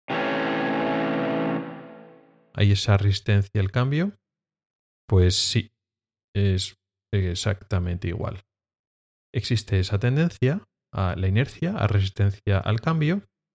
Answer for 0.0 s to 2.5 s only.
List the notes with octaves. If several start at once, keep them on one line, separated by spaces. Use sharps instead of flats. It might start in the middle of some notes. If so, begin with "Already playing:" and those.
C3 E3 F#3 A3 C#4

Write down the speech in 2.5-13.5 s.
¿Hay esa resistencia al cambio? Pues sí, es exactamente igual. Existe esa tendencia a la inercia, a resistencia al cambio,